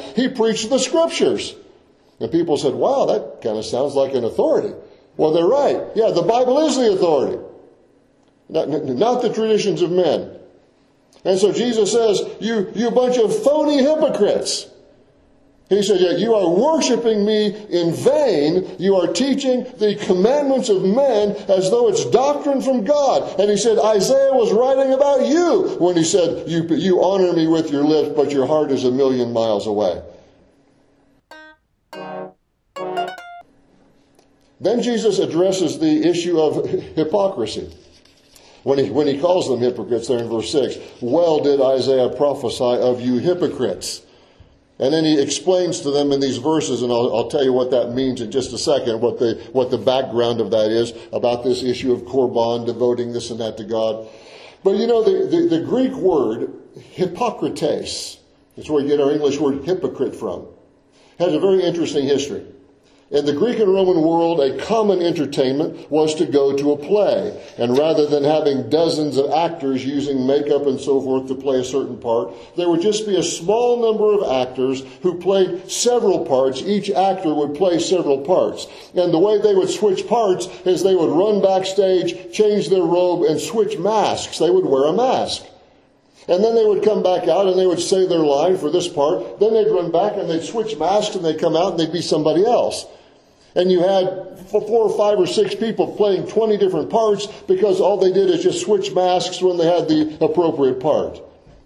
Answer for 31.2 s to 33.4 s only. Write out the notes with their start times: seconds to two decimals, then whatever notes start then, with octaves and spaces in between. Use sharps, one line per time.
31.31 D#4
31.93 F#2 D#3 F#3 D#4
32.76 G#2 D#3 F#3 C#5
32.97 F5
33.08 F#5
33.18 F5